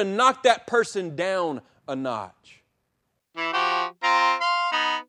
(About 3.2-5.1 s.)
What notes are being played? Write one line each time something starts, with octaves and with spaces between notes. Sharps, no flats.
E3 E4
F3 F#4 G4
C4 F4 A#5
F5 C6
B3 D#4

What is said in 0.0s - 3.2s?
knock that person down a notch.